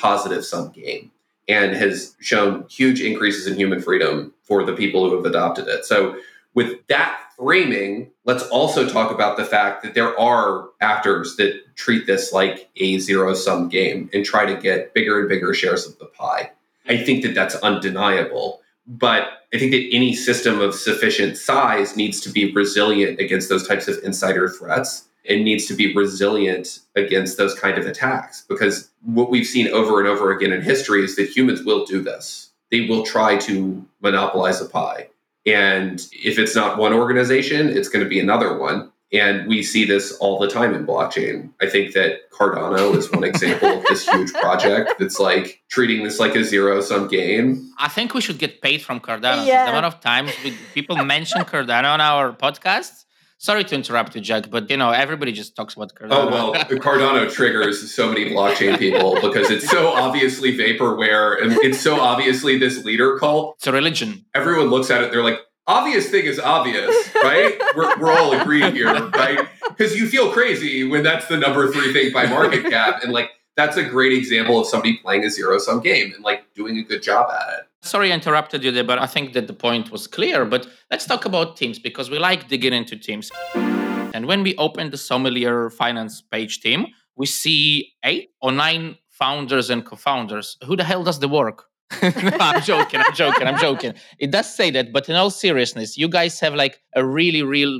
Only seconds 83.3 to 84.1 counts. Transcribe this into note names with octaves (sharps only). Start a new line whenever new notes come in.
C5 F5
G3 A#3 B3 D4 F4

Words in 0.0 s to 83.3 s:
positive sum game and has shown huge increases in human freedom for the people who have adopted it. So with that framing, let's also talk about the fact that there are actors that treat this like a zero sum game and try to get bigger and bigger shares of the pie. I think that that's undeniable. But I think that any system of sufficient size needs to be resilient against those types of insider threats and needs to be resilient against those kind of attacks. Because what we've seen over and over again in history is that humans will do this. They will try to monopolize a pie. And if it's not one organization, it's going to be another one. And we see this all the time in blockchain. I think that Cardano is one example of this huge project that's like treating this like a zero sum game. I think we should get paid from Cardano. Yeah. The amount of times we, people mention Cardano on our podcasts. Sorry to interrupt you, Jack, but you know everybody just talks about Cardano. Oh well, Cardano triggers so many blockchain people because it's so obviously vaporware and it's so obviously this leader cult. it's a religion. Everyone looks at it, they're like, obvious thing is obvious, right? we're, we're all agreed here, right? Because you feel crazy when that's the number three thing by market cap. And like, that's a great example of somebody playing a zero sum game and like doing a good job at it. Sorry, I interrupted you there, but I think that the point was clear. But let's talk about teams because we like digging into teams.